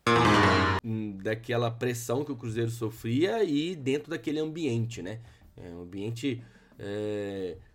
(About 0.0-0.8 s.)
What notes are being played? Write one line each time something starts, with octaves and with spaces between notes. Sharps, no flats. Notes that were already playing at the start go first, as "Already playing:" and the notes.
A#2
E2
G#2
G2
F#2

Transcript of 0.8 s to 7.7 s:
daquela pressão que o Cruzeiro sofria e dentro daquele ambiente, né? É um ambiente é,